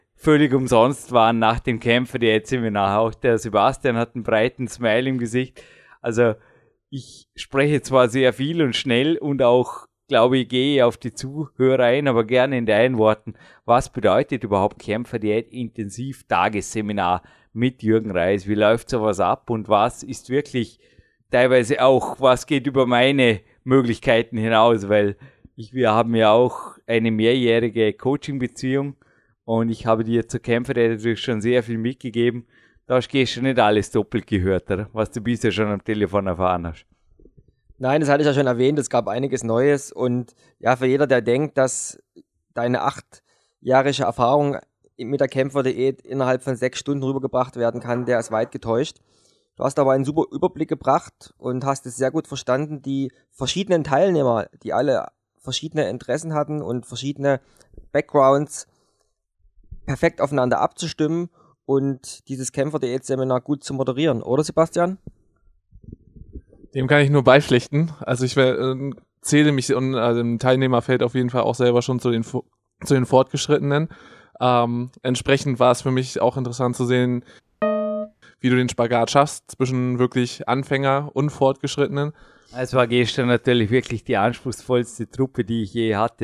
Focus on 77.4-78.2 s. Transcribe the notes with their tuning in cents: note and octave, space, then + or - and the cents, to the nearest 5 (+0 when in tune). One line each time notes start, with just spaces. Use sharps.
A3 -10 D#5 +0